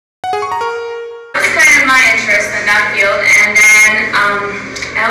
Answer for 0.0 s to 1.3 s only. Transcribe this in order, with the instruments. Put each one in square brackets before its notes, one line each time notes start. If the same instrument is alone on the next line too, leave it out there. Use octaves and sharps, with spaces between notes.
[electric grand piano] F#5
G#4
C#6
A#5
A#4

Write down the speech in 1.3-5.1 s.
was kind of my interest in that field. And then um, I